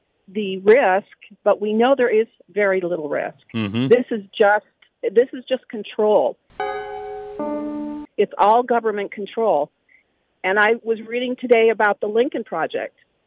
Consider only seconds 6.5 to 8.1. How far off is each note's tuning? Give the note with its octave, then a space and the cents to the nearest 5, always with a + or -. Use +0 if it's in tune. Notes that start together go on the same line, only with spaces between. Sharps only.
G#4 +0 C5 +45 F#5 +35
A3 +0 D4 +20